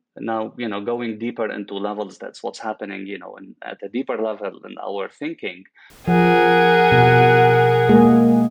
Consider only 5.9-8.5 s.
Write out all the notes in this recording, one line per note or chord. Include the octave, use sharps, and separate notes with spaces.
F3 G#4 A#4 F#5
B2
G#3 A#3 G#4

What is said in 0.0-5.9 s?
now you know going deeper into levels that's what's happening you know and at a deeper level in our thinking